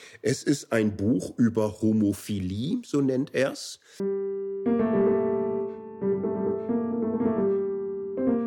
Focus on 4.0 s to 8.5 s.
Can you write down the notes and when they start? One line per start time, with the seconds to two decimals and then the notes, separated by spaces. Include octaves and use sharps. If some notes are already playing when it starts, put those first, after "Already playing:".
Already playing: G3
4.66 A#3
4.79 A3
4.93 G3
5.06 A3
6.02 G3
6.13 G3
6.24 A3
6.35 G3
6.46 A3
6.69 A#3
6.91 A#3
7.02 A3
7.14 A3
7.20 A#3
7.25 A3
7.37 G3
8.17 C4
8.27 A#3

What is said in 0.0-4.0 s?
Es ist ein Buch über Homophilie, so nennt er's.